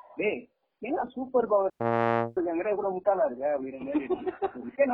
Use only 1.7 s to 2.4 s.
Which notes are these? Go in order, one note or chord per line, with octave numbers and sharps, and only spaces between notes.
A#2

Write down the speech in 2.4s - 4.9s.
இருக்காங்கிற கூட முட்டாளா இருக்க? விஷயம்